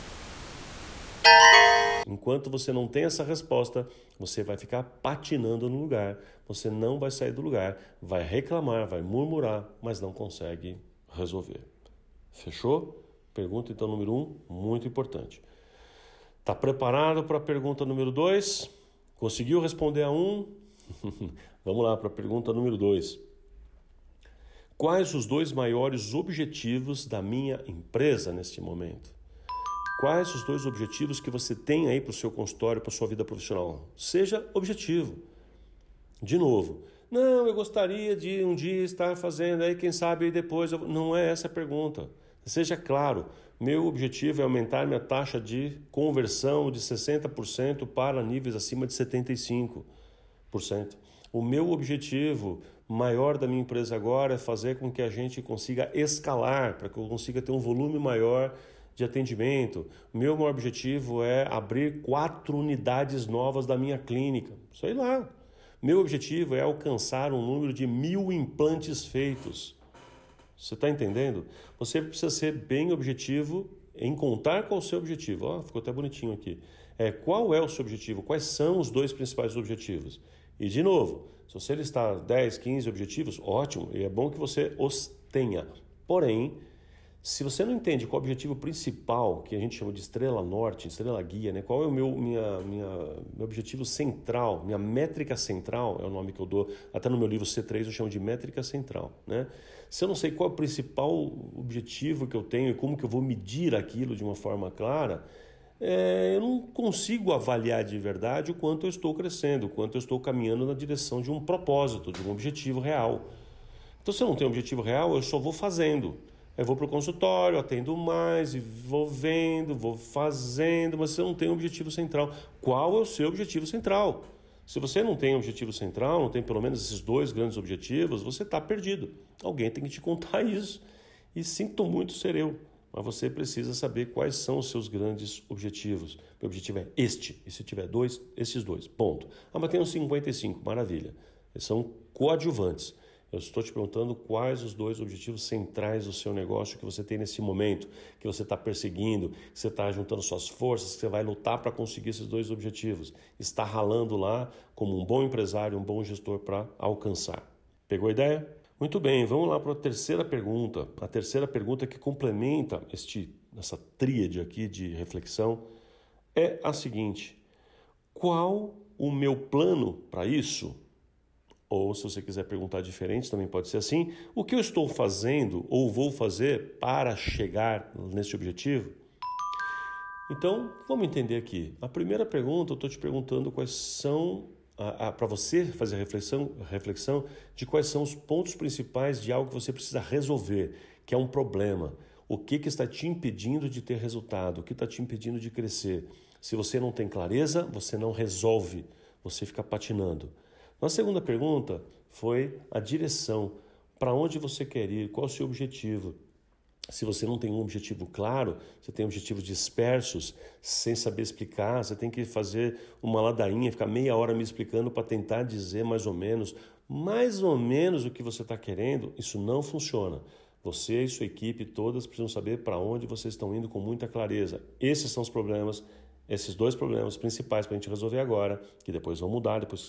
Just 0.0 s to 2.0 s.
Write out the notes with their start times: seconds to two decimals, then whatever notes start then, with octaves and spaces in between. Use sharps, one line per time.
1.24 A#4 E5 G#5 A#5 G6 A6
1.40 B5 C6 A#6 B6
1.53 G#4 F5 C#6 C#7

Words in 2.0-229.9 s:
Enquanto você não tem essa resposta, você vai ficar patinando no lugar, você não vai sair do lugar, vai reclamar, vai murmurar, mas não consegue resolver. Fechou? Pergunta então número um, muito importante. Está preparado para a pergunta número 2? Conseguiu responder a um? Vamos lá para a pergunta número 2. Quais os dois maiores objetivos da minha empresa neste momento? Quais os dois objetivos que você tem aí para o seu consultório, para a sua vida profissional? Seja objetivo. De novo, não, eu gostaria de um dia estar fazendo aí, quem sabe depois. Eu... Não é essa a pergunta. Seja claro, meu objetivo é aumentar minha taxa de conversão de 60% para níveis acima de 75%. O meu objetivo maior da minha empresa agora é fazer com que a gente consiga escalar, para que eu consiga ter um volume maior de atendimento. Meu maior objetivo é abrir quatro unidades novas da minha clínica. Sei lá. Meu objetivo é alcançar um número de mil implantes feitos. Você está entendendo? Você precisa ser bem objetivo em contar qual é o seu objetivo. Oh, ficou até bonitinho aqui. É, qual é o seu objetivo? Quais são os dois principais objetivos? E, de novo, se você listar 10, 15 objetivos, ótimo, e é bom que você os tenha. Porém, se você não entende qual é o objetivo principal, que a gente chama de estrela norte, estrela guia, né? qual é o meu, minha, minha, meu objetivo central, minha métrica central, é o nome que eu dou, até no meu livro C3 eu chamo de métrica central. Né? Se eu não sei qual é o principal objetivo que eu tenho e como que eu vou medir aquilo de uma forma clara, é, eu não consigo avaliar de verdade o quanto eu estou crescendo, o quanto eu estou caminhando na direção de um propósito, de um objetivo real. Então, se eu não tenho objetivo real, eu só vou fazendo. Eu vou para o consultório, atendo mais, e vou vendo, vou fazendo, mas você não tem um objetivo central. Qual é o seu objetivo central? Se você não tem objetivo central, não tem pelo menos esses dois grandes objetivos, você está perdido. Alguém tem que te contar isso. E sinto muito ser eu, mas você precisa saber quais são os seus grandes objetivos. Meu objetivo é este, e se tiver dois, esses dois. Ponto. Ah, mas tem uns 55, maravilha. Eles são coadjuvantes. Eu estou te perguntando quais os dois objetivos centrais do seu negócio que você tem nesse momento, que você está perseguindo, que você está juntando suas forças, que você vai lutar para conseguir esses dois objetivos. Está ralando lá como um bom empresário, um bom gestor para alcançar. Pegou a ideia? Muito bem, vamos lá para a terceira pergunta. A terceira pergunta que complementa este, essa tríade aqui de reflexão é a seguinte: qual o meu plano para isso? Ou se você quiser perguntar diferente, também pode ser assim. O que eu estou fazendo ou vou fazer para chegar nesse objetivo? Então, vamos entender aqui. A primeira pergunta, eu estou te perguntando quais são, para você fazer a reflexão, reflexão de quais são os pontos principais de algo que você precisa resolver, que é um problema. O que, que está te impedindo de ter resultado? O que está te impedindo de crescer? Se você não tem clareza, você não resolve, você fica patinando. A segunda pergunta foi a direção. Para onde você quer ir? Qual é o seu objetivo? Se você não tem um objetivo claro, você tem objetivos dispersos, sem saber explicar, você tem que fazer uma ladainha, ficar meia hora me explicando para tentar dizer mais ou menos, mais ou menos o que você está querendo, isso não funciona. Você e sua equipe todas precisam saber para onde vocês estão indo com muita clareza. Esses são os problemas esses dois problemas principais para a gente resolver agora, que depois vão mudar depois que